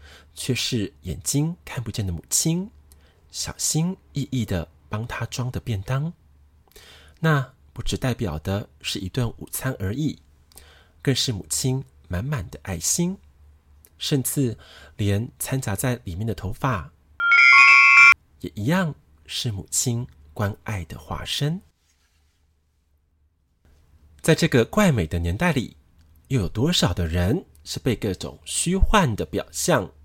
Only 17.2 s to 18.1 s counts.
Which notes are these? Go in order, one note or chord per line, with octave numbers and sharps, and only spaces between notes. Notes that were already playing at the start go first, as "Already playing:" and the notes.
Already playing: F6
C#7
C7 D7
C#6
D#7
D7 E7
F6 D7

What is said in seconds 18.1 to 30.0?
也一样是母亲关爱的化身。在这个怪美的年代里，又有多少的人是被各种虚幻的表象